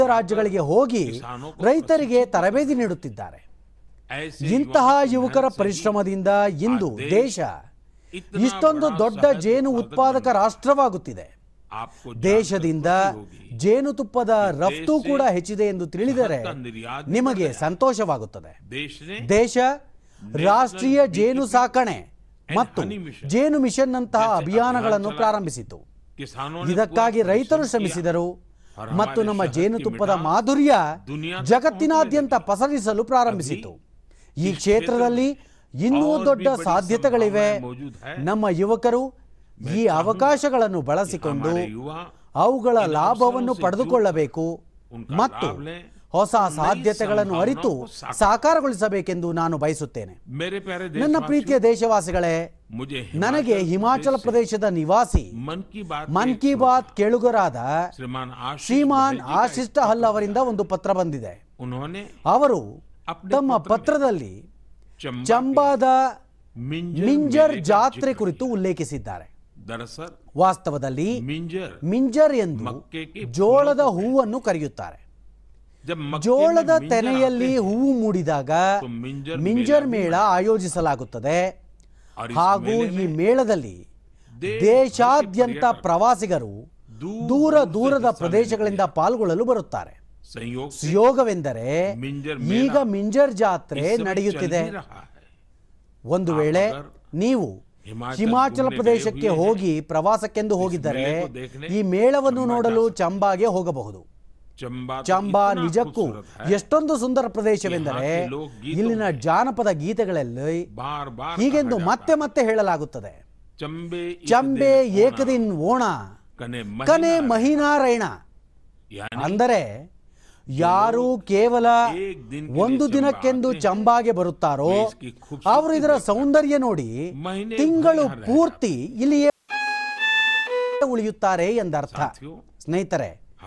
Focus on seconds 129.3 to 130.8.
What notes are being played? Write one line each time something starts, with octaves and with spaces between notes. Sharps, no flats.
G#5
A5
B4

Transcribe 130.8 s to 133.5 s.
ಉಳಿಯುತ್ತಾರೆ ಎಂದರ್ಥ. ಸ್ನೇಹಿತರೆ,